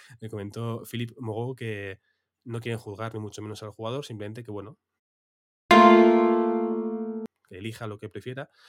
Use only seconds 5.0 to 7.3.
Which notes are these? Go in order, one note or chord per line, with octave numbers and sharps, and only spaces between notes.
A3 A#3 F4